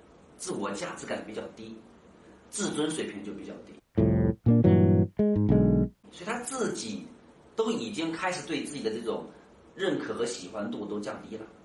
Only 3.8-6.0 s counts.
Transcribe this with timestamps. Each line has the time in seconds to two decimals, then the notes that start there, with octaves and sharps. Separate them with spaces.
3.98 C2 F2 A2
4.46 A#2 A#3 D4
4.64 G2 A#2 E3 F#3
5.19 G#3
5.36 G#2
5.49 B1 D3 G#3